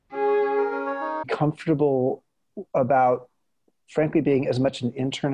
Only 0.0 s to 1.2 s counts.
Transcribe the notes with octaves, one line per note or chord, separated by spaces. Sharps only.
C#4 G#4
C#5
C#4
A#4
C#4
C#5
D#4